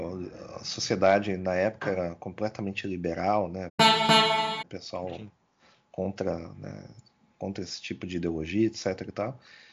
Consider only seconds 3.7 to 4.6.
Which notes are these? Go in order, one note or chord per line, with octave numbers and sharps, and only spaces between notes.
A3
A3